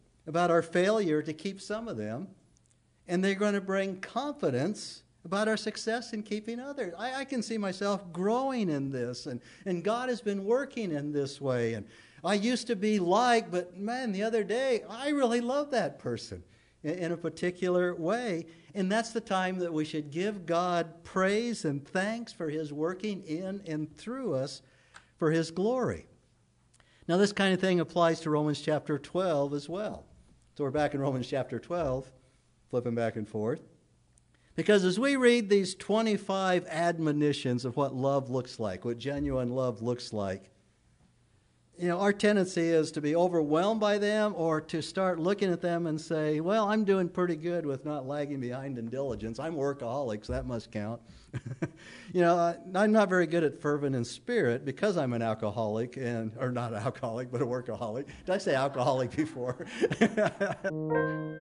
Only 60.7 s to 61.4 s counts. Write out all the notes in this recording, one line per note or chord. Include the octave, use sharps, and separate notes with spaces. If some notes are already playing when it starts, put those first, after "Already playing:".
Already playing: D#3
A#4
C5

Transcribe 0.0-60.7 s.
about our failure to keep some of them. And they're going to bring confidence about our success in keeping others. I, I, can see myself growing in this, and, and God has been working in this way. And I used to be like, but man, the other day, I really love that person in a particular way. And that's the time that we should give God praise and thanks for His working in and through us for His glory. Now, this kind of thing applies to Romans chapter 12 as well. So we're back in Romans chapter 12, flipping back and forth. Because as we read these 25 admonitions of what love looks like, what genuine love looks like, you know, our tendency is to be overwhelmed by them or to start looking at them and say, well, I'm doing pretty good with not lagging behind in diligence. I'm workaholic, so that must count. you know, I'm not very good at fervent in spirit because I'm an alcoholic and, or not alcoholic, but a workaholic. Did I say alcoholic before?